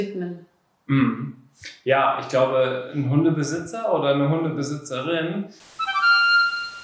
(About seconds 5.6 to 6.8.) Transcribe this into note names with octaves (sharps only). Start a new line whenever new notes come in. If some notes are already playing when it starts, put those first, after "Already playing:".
E6
G5
D6
F6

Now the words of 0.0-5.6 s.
widmen. Mhm. Ja, ich glaube, ein Hundebesitzer oder eine Hundebesitzerin,